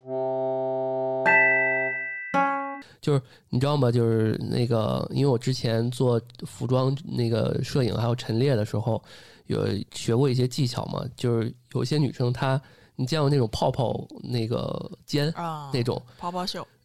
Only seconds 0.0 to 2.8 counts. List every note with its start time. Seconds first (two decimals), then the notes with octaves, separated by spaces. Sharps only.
0.03 C3
1.26 A5 G6 B6 E7
2.34 C#4